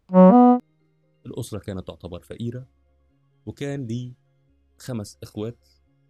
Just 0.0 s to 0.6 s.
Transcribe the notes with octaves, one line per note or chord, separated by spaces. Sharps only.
F#3
B3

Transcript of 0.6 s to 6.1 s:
الأسرة كانت تعتبر فقيرة وكان لي خمس إخوات